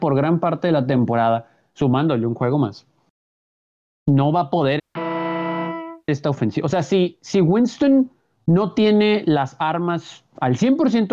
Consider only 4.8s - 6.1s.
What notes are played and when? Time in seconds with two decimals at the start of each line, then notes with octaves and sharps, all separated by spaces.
4.96 F3 E4 B4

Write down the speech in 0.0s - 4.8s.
por gran parte de la temporada, sumándole un juego más, no va a poder